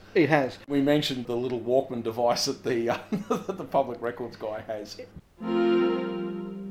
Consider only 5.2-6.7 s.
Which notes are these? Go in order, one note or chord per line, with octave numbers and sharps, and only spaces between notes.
F3 A3 C4 F4 A#4
G3